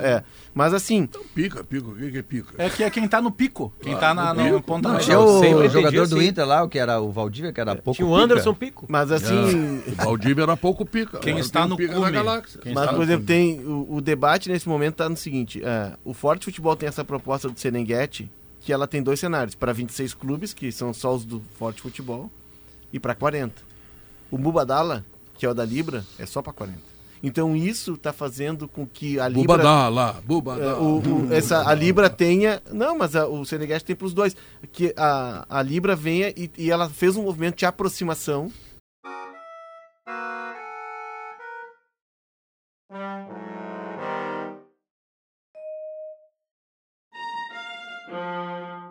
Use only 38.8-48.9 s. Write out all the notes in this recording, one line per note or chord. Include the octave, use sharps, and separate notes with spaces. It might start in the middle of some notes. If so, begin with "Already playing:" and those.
C#4 F#4 A#4 D6 D#6
E5
A#3 F#4 B4 F5 E6
A4 F#5 G#5
A#4 B4
G3
G#2 E3 F#3 G#3 A3
D#3 G3 B3 D#4 C5
D#5
A#5
F5
F3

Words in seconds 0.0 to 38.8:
Né? É. Mas assim. Então, pica, pica, o que é pica? É que é quem tá no pico. Quem ah, tá na, no, no ponta Tinha o, jogador do Inter lá, o que era o Valdívia, que era é, pouco Tinha o Anderson Pico. Mas assim. É. O Valdívia era pouco pica. Quem está no pica da galáxia. Quem Mas, por exemplo, tem. O, o, debate nesse momento tá no seguinte: é, o Forte Futebol tem essa proposta do Serenguete, que ela tem dois cenários: para 26 clubes, que são só os do Forte Futebol, e para 40. O Mubadala que é o da Libra, é só para 40. Então isso está fazendo com que a Libra. Bubadá lá, Bubadá. É, o, o, essa, a Libra tenha. Não, mas a, o Senegal tem para os dois. Que a, a Libra venha e, e ela fez um movimento de aproximação